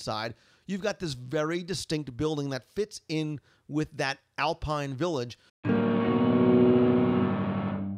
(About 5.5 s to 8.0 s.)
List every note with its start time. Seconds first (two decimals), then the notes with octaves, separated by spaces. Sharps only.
5.65 D1 D3 F#3 G3 A#3
6.04 F#2 B2 D#4 F#4
7.15 G2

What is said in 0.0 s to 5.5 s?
side, you've got this very distinct building that fits in with that Alpine village.